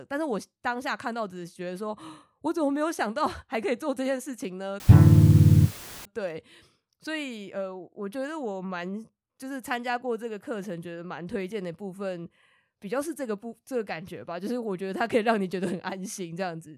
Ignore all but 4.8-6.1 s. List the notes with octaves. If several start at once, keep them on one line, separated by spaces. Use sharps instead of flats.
F#2 A2 D3 E3